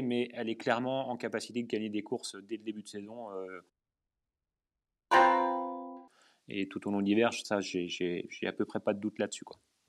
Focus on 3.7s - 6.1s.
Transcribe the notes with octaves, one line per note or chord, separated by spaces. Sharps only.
C4 F4 A#4 B4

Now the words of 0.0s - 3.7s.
Mais elle est clairement en capacité de gagner des courses dès le début de saison